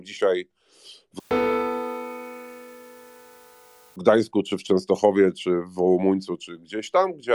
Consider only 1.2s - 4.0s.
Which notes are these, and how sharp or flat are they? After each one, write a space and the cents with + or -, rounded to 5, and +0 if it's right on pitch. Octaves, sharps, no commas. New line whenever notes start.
B3 +0 E4 +30 A4 +5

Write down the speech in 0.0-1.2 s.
dzisiaj w